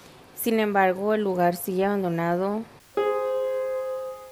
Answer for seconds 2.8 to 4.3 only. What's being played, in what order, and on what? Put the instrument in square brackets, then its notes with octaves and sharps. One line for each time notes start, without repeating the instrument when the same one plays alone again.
[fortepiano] G#4 [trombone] C5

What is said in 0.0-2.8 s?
Sin embargo, el lugar sigue abandonado,